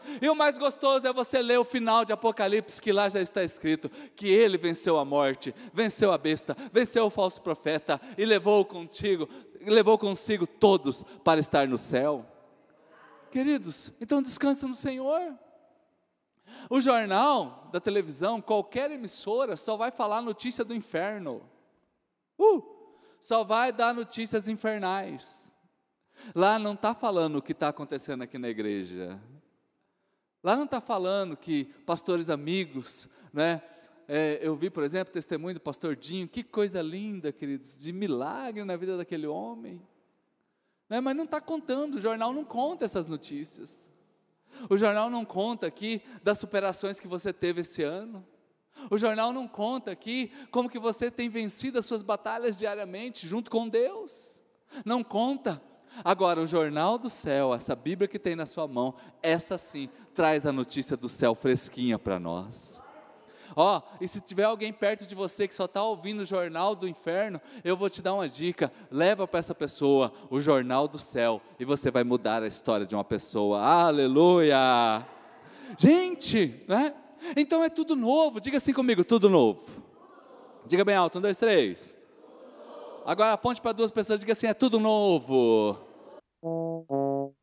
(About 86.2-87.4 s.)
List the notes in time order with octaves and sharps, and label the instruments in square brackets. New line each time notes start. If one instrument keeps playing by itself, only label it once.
[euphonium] E3
C#3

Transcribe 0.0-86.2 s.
E o mais gostoso é você ler o final de Apocalipse, que lá já está escrito que ele venceu a morte, venceu a besta, venceu o falso profeta e levou contigo, levou consigo todos para estar no céu. Queridos, então descansa no Senhor. O jornal da televisão, qualquer emissora, só vai falar notícia do inferno. Uh, só vai dar notícias infernais. Lá não está falando o que está acontecendo aqui na igreja. Lá não está falando que pastores amigos, né? É, eu vi, por exemplo, testemunho do pastor Dinho, que coisa linda, queridos, de milagre na vida daquele homem. Né? Mas não está contando, o jornal não conta essas notícias. O jornal não conta aqui das superações que você teve esse ano. O jornal não conta aqui como que você tem vencido as suas batalhas diariamente junto com Deus. Não conta Agora, o jornal do céu, essa Bíblia que tem na sua mão, essa sim traz a notícia do céu fresquinha para nós. Ó, oh, e se tiver alguém perto de você que só está ouvindo o jornal do inferno, eu vou te dar uma dica: leva para essa pessoa o jornal do céu e você vai mudar a história de uma pessoa. Aleluia! Gente, né? Então é tudo novo. Diga assim comigo: tudo novo. Diga bem alto: um, dois, três. Agora aponte para duas pessoas diga assim: é tudo novo.